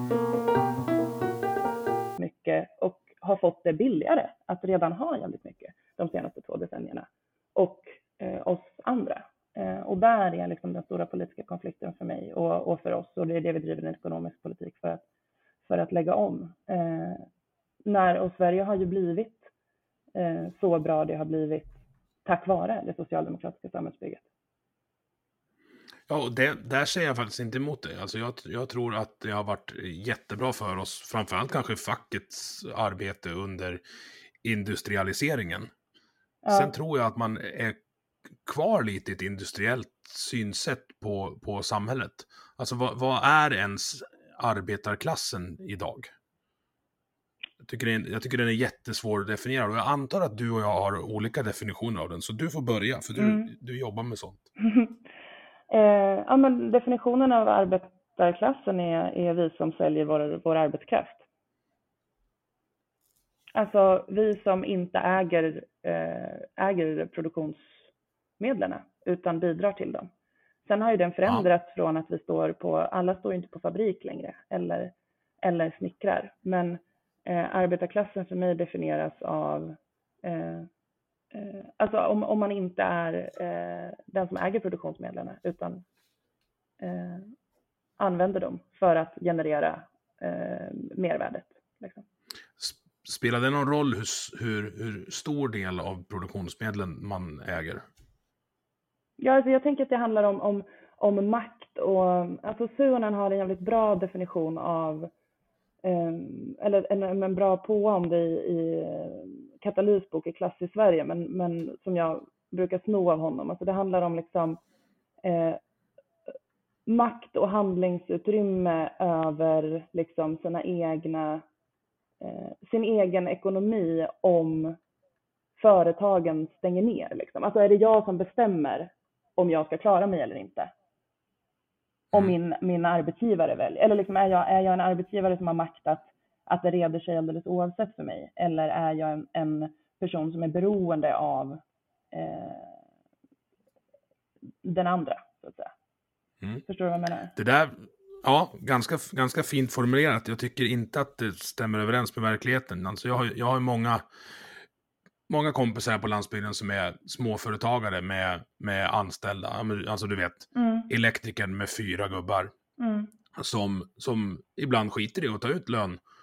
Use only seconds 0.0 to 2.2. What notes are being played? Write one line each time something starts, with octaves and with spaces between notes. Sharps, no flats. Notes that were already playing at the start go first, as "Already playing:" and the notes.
Already playing: B2
A#3
A#3
A#4
B2 G4
B2
E4
A#3
A#2 F#4
A#3 G4
G4
A#3 A#4
A#2 G4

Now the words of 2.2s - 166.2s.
mycket och har fått det billigare att redan ha jävligt mycket de senaste två decennierna och eh, oss andra. Eh, och där är liksom den stora politiska konflikten för mig och, och, för oss och det är det vi driver en ekonomisk politik för att, för att lägga om. Eh, när, och Sverige har ju blivit eh, så bra det har blivit tack vare det socialdemokratiska samhällsbygget. Ja, och det, där säger jag faktiskt inte emot dig. Alltså jag, jag tror att det har varit jättebra för oss, framförallt kanske fackets arbete under industrialiseringen. Ja. Sen tror jag att man är kvar lite i ett industriellt synsätt på, på samhället. Alltså vad, vad är ens arbetarklassen idag? Jag tycker, är, jag tycker den är jättesvår att definiera och jag antar att du och jag har olika definitioner av den. Så du får börja, för du, mm. du jobbar med sånt. eh, ja, men definitionen av arbetarklassen är, är vi som säljer vår, vår arbetskraft. Alltså vi som inte äger, eh, äger produktionsmedlen utan bidrar till dem. Sen har ju den förändrats ja. från att vi står på, alla står inte på fabrik längre eller, eller snickrar. Men eh, arbetarklassen för mig definieras av eh, Alltså om, om man inte är eh, den som äger produktionsmedlen utan eh, använder dem för att generera eh, mervärdet. Liksom. Spelar det någon roll hur, hur, hur stor del av produktionsmedlen man äger? Ja, alltså jag tänker att det handlar om, om, om makt och alltså Suonen har en jävligt bra definition av um, eller en, en bra på om det i, i Katalys bok i Klass i Sverige, men, men som jag brukar sno av honom. Alltså det handlar om liksom eh, makt och handlingsutrymme över liksom sina egna, eh, sin egen ekonomi om företagen stänger ner. Liksom. Alltså är det jag som bestämmer om jag ska klara mig eller inte. Om mm. min, min arbetsgivare väljer, eller liksom är, jag, är jag en arbetsgivare som har makt att, att det reder sig alldeles oavsett för mig? Eller är jag en, en person som är beroende av eh, den andra, så att säga? Mm. Förstår du vad jag menar? Det där, ja, ganska, ganska fint formulerat. Jag tycker inte att det stämmer överens med verkligheten. Alltså jag har, jag har många många kompisar på landsbygden som är småföretagare med, med anställda. Alltså du vet, mm. elektrikern med fyra gubbar. Mm. Som, som ibland skiter i att ta ut lön